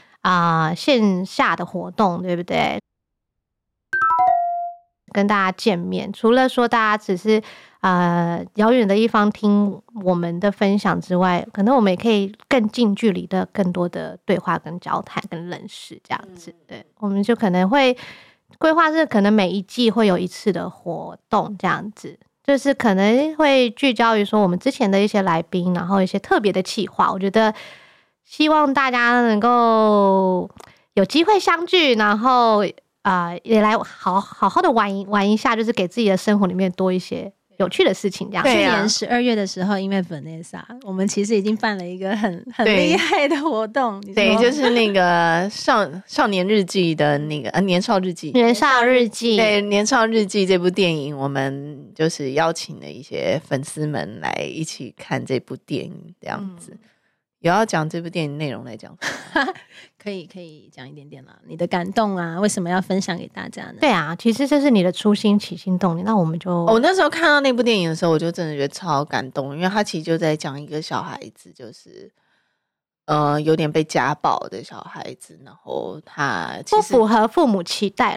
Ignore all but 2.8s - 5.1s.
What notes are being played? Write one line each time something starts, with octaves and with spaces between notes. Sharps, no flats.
G6
E6
B5
F#5
F5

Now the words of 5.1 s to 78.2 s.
跟大家见面，除了说大家只是啊遥远的一方听我们的分享之外，可能我们也可以更近距离的、更多的对话、跟交谈、跟认识这样子。对，我们就可能会。规划是可能每一季会有一次的活动，这样子就是可能会聚焦于说我们之前的一些来宾，然后一些特别的企划。我觉得希望大家能够有机会相聚，然后啊、也来好好好的玩一玩一下，就是给自己的生活里面多一些。有趣的事情，这样。去年十二月的时候，因为 Vanessa，我们其实已经办了一个很很厉害的活动。对，就是那个少少年日记的那个呃年少日记，年少日记。对，年少日记这部电影，我们就是邀请了一些粉丝们来一起看这部电影，这样子。嗯有要讲这部电影内容来讲，可以可以讲一点点啦。你的感动啊，为什么要分享给大家呢？对啊，其实这是你的初心起心动念。那我们就，我那时候看到那部电影的时候，我就真的觉得超感动，因为他其实就在讲一个小孩子，就是呃有点被家暴的小孩子，然后他不符合父母期待了。